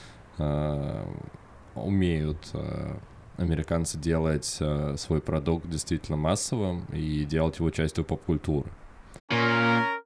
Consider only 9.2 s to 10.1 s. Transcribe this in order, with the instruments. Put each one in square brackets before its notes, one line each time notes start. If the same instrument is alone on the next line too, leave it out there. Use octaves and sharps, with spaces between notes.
[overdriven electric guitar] A#2 [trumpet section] C#4 A#4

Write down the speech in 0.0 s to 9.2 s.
э, умеют э, американцы делать э, свой продукт действительно массовым и делать его частью поп-культуры.